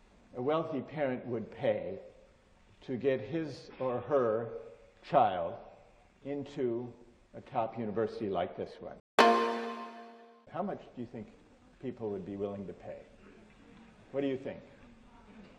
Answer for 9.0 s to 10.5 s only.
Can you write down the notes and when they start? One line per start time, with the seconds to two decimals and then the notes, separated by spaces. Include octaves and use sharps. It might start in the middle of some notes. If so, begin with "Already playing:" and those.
9.19 A#3 F4